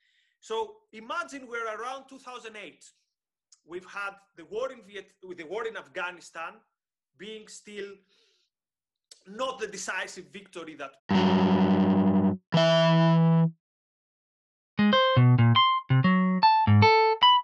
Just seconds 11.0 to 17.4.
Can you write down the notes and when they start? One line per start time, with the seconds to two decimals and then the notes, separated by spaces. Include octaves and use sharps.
11.11 G2 F#3
12.54 E3 E5
14.79 G#3
14.93 C5
15.17 B2
15.39 A#2
15.56 C6
15.90 C3
16.04 F#3
16.43 A5
16.67 G#2
16.82 A4
17.23 B5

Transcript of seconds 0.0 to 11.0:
So imagine we're around 2008. We've had the war in Viet, the war in Afghanistan being still not the decisive victory that